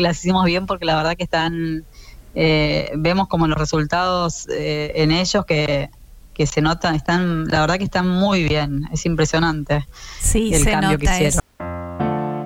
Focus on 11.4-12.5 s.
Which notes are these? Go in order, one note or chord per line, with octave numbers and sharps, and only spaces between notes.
F2
D3 F3 A3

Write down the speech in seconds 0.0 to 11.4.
que las hicimos bien porque la verdad que están, eh, vemos como los resultados eh, en ellos que, que se notan, están, la verdad que están muy bien, es impresionante. Sí, el se cambio que nota eso.